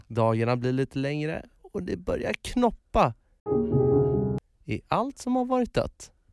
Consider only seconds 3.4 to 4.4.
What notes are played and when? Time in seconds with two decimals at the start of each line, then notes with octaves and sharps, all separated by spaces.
3.46 G#4
3.50 D#2 G4
3.71 F1 G#4
3.79 G4
3.86 G#4
3.92 D2
4.12 G3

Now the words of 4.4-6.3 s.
i allt som har varit dött